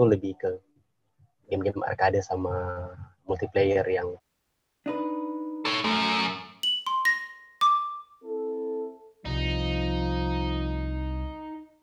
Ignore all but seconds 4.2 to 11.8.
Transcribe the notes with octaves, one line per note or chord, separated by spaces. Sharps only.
D4 D#4 B4
A4 C#5
F#2 A3
F#7
C6
A#6
D6
C4 E4 A4
C2 F3 D#4